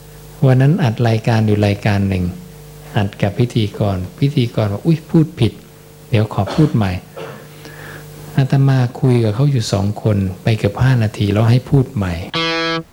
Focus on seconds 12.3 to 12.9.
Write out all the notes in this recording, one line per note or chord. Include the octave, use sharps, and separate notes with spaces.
E3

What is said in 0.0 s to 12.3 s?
วันนั้นอัดรายการอยู่รายการหนึ่งอัดกับพิธีกร พิธีกรว่าอุ้ยพูดผิดเดี๋ยวขอพูดใหม่อาตมาคุยกับเขาอยู่สองคนไปเกือบห้านาทีแล้วให้พูดใหม่